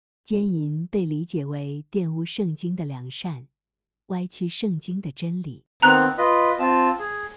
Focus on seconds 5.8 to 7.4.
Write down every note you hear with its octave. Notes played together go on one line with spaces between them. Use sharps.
D#3 B3 C4 A#5 F#6
F4 B4 D#5
C4 F4 A5
G#4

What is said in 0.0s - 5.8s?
奸淫被理解为玷污圣经的良善，歪曲圣经的真理。